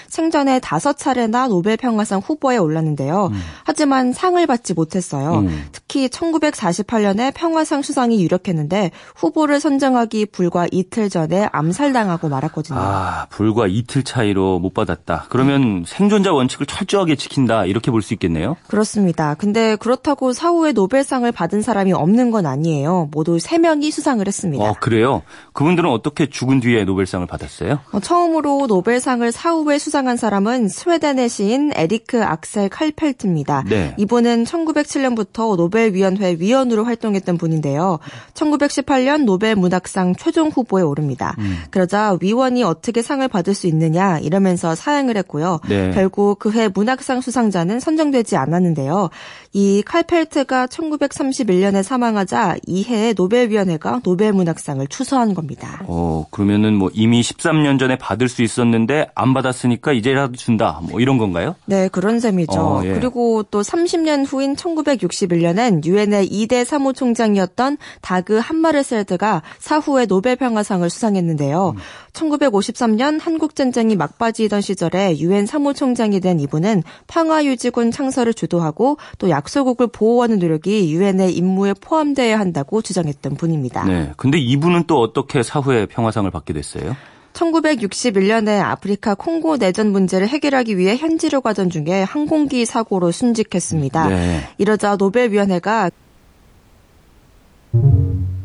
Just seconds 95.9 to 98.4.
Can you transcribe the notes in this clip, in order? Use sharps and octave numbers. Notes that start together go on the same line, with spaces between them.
A#2
C#3
F#2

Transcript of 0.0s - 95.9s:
생전에 다섯 차례나 노벨 평화상 후보에 올랐는데요. 음. 하지만 상을 받지 못했어요. 음. 특히 1948년에 평화상 수상이 유력했는데 후보를 선정하기 불과 이틀 전에 암살당하고 말았거든요. 아, 불과 이틀 차이로 못 받았다. 그러면 생존자 원칙을 철저하게 지킨다 이렇게 볼수 있겠네요. 그렇습니다. 근데 그렇다고 사후에 노벨 상을 받은 사람이 없는 건 아니에요. 모두 3명이 수상을 했습니다. 어, 그래요? 그분들은 어떻게 죽은 뒤에 노벨상을 받았어요? 어, 처음으로 노벨상을 사후에 수상한 사람은 스웨덴의 시인 에리크 악셀 칼펠트입니다. 네. 이분은 1907년부터 노벨위원회 위원으로 활동했던 분인데요. 1918년 노벨 문학상 최종 후보에 오릅니다. 음. 그러자 위원이 어떻게 상을 받을 수 있느냐 이러면서 사양을 했고요. 네. 결국 그해 문학상 수상자는 선정되지 않았는데요. 이 칼펠트가 1931년에 사망하자 이해에 노벨위원회가 노벨문학상을 추서한 겁니다. 어, 그러면은 뭐 이미 13년 전에 받을 수 있었는데 안 받았으니까 이제라도 준다. 뭐 이런 건가요? 네, 그런 셈이죠. 어, 예. 그리고 또 30년 후인 1961년엔 유엔의 2대 사무총장이었던 다그 한마르셀드가 사후에 노벨평화상을 수상했는데요. 음. 1953년 한국전쟁이 막바지이던 시절에 유엔 사무총장이 된 이분은 평화유지군 창설을 주도하고 또 약소국을 보호하는 노력이 유엔의 임무에 포함되어야 한다고 주장했던 분입니다. 네. 근데 이분은 또 어떻게 사후에 평화상을 받게 됐어요? 1961년에 아프리카 콩고 내전 문제를 해결하기 위해 현지로 가던 중에 항공기 사고로 순직했습니다. 네. 이러자 노벨위원회가